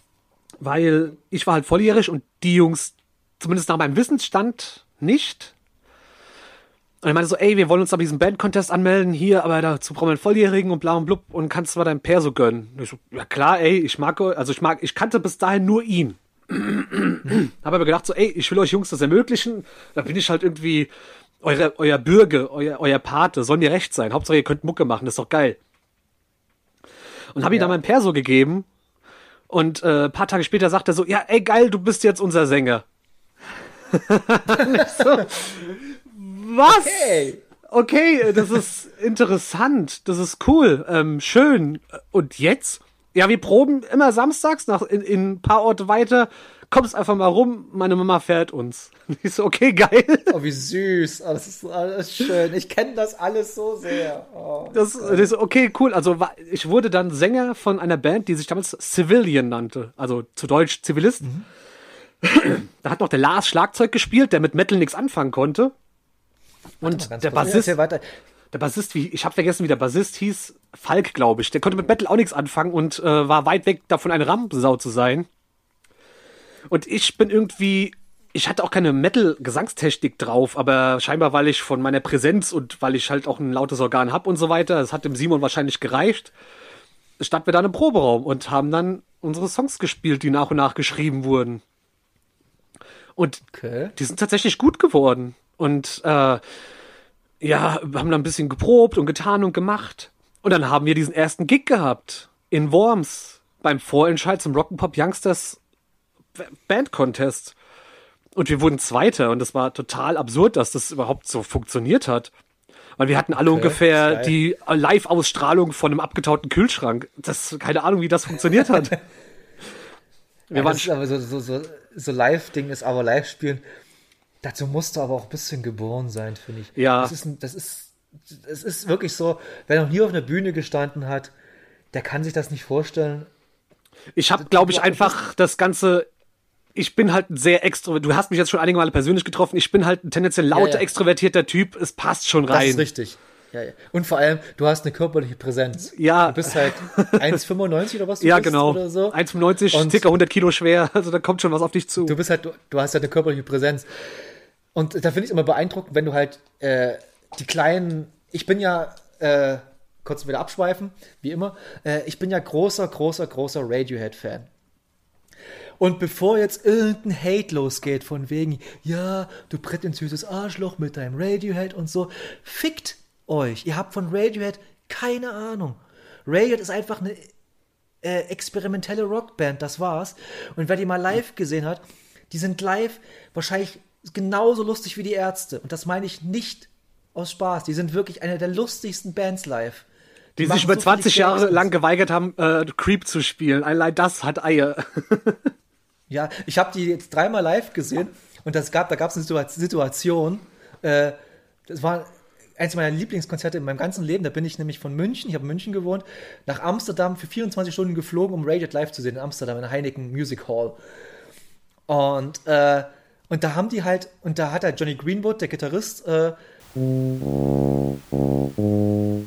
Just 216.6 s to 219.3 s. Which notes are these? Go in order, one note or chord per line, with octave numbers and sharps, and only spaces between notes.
C3
C#2
C#2
G#2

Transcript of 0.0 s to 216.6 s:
Weil ich war halt volljährig und die Jungs, zumindest nach meinem Wissensstand nicht. Und er meinte so, ey, wir wollen uns aber diesen Band-Contest anmelden, hier, aber dazu brauchen wir einen Volljährigen und bla und blub und kannst du mal dein Perso gönnen. Und ich so, ja klar, ey, ich mag, also ich mag, ich kannte bis dahin nur ihn. Habe aber gedacht so, ey, ich will euch Jungs das ermöglichen. Da bin ich halt irgendwie eure, euer Bürger, euer, euer Pate, soll mir recht sein. Hauptsache ihr könnt Mucke machen, das ist doch geil. Und habe ihm dann mein Perso gegeben und äh, ein paar Tage später sagt er so, ja, ey, geil, du bist jetzt unser Sänger. So, was? Hey! Okay, das ist interessant, das ist cool, ähm, schön. Und jetzt? Ja, wir proben immer samstags nach in, in ein paar Orte weiter. Kommst einfach mal rum, meine Mama fährt uns. Und ich so, okay, geil. Oh, wie süß. Oh, das ist alles schön. Ich kenne das alles so sehr. Oh. Das, das ist okay, cool. Also ich wurde dann Sänger von einer Band, die sich damals Civilian nannte, also zu Deutsch Zivilist. da hat noch der Lars Schlagzeug gespielt, der mit Metal nichts anfangen konnte. Und der. Bassist, der Bassist, wie ich habe vergessen, wie der Bassist hieß, Falk, glaube ich. Der konnte mit Metal auch nichts anfangen und äh, war weit weg davon, eine Rampensau zu sein. Und ich bin irgendwie, ich hatte auch keine Metal-Gesangstechnik drauf, aber scheinbar, weil ich von meiner Präsenz und weil ich halt auch ein lautes Organ hab und so weiter, das hat dem Simon wahrscheinlich gereicht, standen wir da im Proberaum und haben dann unsere Songs gespielt, die nach und nach geschrieben wurden. Und Okay. die sind tatsächlich gut geworden. Und äh, ja, wir haben dann ein bisschen geprobt und getan und gemacht. Und dann haben wir diesen ersten Gig gehabt in Worms beim Vorentscheid zum Rock'n'Pop Youngsters Band Contest. Und wir wurden Zweiter und das war total absurd, dass das überhaupt so funktioniert hat. Weil wir hatten alle ungefähr geil. die Live-Ausstrahlung von einem abgetauten Kühlschrank. Das, keine Ahnung, wie das funktioniert hat. Wir Ja, waren aber so, so, so, so Live-Ding ist aber Live-Spielen. Dazu musst du aber auch ein bisschen geboren sein, finde ich. Ja. Das ist, das ist, es ist wirklich so, wer noch nie auf einer Bühne gestanden hat, der kann sich das nicht vorstellen. Ich habe, glaube ich, einfach das Ganze. Ich bin halt ein sehr extro. Du hast mich jetzt schon einige Male persönlich getroffen. Ich bin halt ein tendenziell lauter, Ja, ja. extrovertierter Typ. Es passt schon Das ist rein. richtig. Ja, ja. Und vor allem, du hast eine körperliche Präsenz. Ja. Du bist halt 1,95 oder was du Ja, bist genau. oder so. 1,95, Und- circa 100 Kilo schwer. Also da kommt schon was auf dich zu. Du bist halt, du, du hast halt eine körperliche Präsenz. Und da finde ich es immer beeindruckend, wenn du halt äh, die kleinen, ich bin ja, äh, kurz wieder abschweifen, wie immer, äh, ich bin ja großer, großer, großer Radiohead-Fan. Und bevor jetzt irgendein Hate losgeht von wegen, ja, du prätentiöses Arschloch mit deinem Radiohead und so, fickt euch. Ihr habt von Radiohead keine Ahnung. Radiohead ist einfach eine äh, experimentelle Rockband, das war's. Und wer die mal live gesehen hat, die sind live wahrscheinlich genauso lustig wie die Ärzte. Und das meine ich nicht aus Spaß. Die sind wirklich eine der lustigsten Bands live. die sich machen über so viele 20 Jahre lang geweigert haben, äh, Creep zu spielen. Allein das hat Eier. Ja, ich habe die jetzt dreimal live gesehen und das gab, da gab es eine Situa- Situation. Äh, das war eins meiner Lieblingskonzerte in meinem ganzen Leben. Da bin ich nämlich von München, ich habe in München gewohnt, nach Amsterdam für 24 Stunden geflogen, um Radiohead live zu sehen in Amsterdam in der Heineken Music Hall. Und äh, und da haben die halt und da hat halt Johnny Greenwood, der Gitarrist, äh,